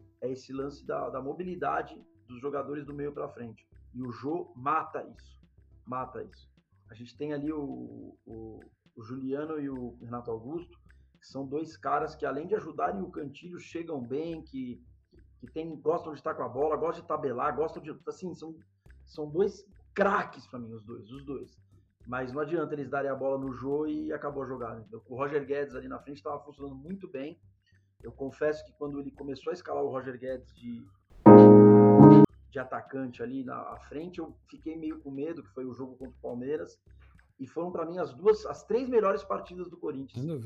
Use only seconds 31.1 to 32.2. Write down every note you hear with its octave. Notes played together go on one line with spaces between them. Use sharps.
A#2 G#3 C4 D#4
D3 G#3 D#4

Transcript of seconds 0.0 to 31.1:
é esse lance da, da mobilidade dos jogadores do meio para frente. E o Jô mata isso. Mata isso. A gente tem ali o, o, o Juliano e o Renato Augusto, que são dois caras que, além de ajudarem o Cantilho, chegam bem, que, que tem, gostam de estar com a bola, gostam de tabelar, gostam de. Assim, são, são dois craques para mim, os dois, os dois. Mas não adianta eles darem a bola no jogo e acabou a jogada. O Roger Guedes ali na frente estava funcionando muito bem. Eu confesso que quando ele começou a escalar o Roger Guedes de,